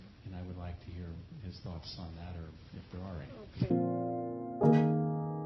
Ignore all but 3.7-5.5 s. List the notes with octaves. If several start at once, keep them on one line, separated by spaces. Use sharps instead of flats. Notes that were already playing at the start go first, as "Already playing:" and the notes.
Already playing: A#2 F3 C4 F4 A#4
D#3 A#3 D#4 G#4